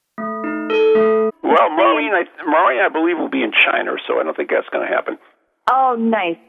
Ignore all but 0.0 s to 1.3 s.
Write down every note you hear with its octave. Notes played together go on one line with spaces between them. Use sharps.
A3
D#4
A4
A3